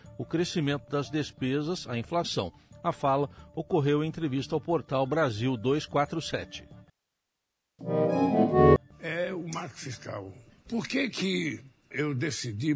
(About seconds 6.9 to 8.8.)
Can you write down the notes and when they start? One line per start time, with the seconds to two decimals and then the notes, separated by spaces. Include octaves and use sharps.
7.81 B2 D#3 F3 G3
8.08 F#2 C4 G#5
8.28 A#2 E3 G#3 A3 B3
8.51 E2 D3 G#3 B3 F#4